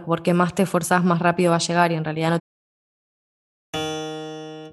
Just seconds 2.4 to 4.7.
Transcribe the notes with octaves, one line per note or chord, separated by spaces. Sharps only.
D#3